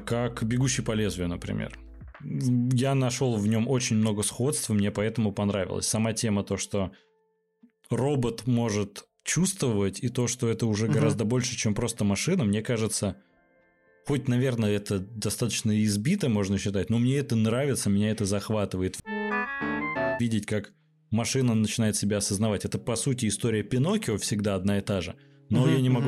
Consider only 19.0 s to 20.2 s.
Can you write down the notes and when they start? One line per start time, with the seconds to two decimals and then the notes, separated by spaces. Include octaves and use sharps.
19.07 G#3 A4
19.31 B3 D6 G#6
19.46 C#4
19.61 D#2 A3 D4
19.81 D#3 C6
19.96 D#2 B2 C#4 E5 A5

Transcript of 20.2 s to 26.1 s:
Видеть, как машина начинает себя осознавать. Это, по сути, история Пиноккио всегда одна и та же. Но угу, я не могу,